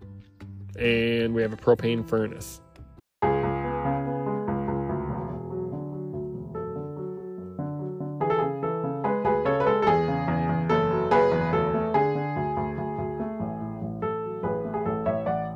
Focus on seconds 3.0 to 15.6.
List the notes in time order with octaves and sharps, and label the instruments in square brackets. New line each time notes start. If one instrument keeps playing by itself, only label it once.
[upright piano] C#2 G#4
C#2
B3
C#3
B3
G#3
C#2
C#2
D2
E1
E1
F#3
D3
F#3
D2
E1
F#2 A4
D3
F#3
F#3
F#2
D3
F#3
D3
E3 G#4
A4
C#3 G#4
E3 A4
C#3
G#3 G#4 B4
D2 G#4 B4
C#3 A4 C#5
B4
G#3 A4
A4
E2 G#4
C#3
E2
E2
F#1 A4
F#3
F#1 G#4 B4
E2
D2 A4
A3
D3 G#4
D3
D2
D2
D2
D2
A3
A1
A2
A1
A1 A4
F#3
A1 G#4 B4
A3
G#4
A1 A4
A1 C#5 E5
A1 D5 F#5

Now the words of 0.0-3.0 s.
and we have a propane furnace.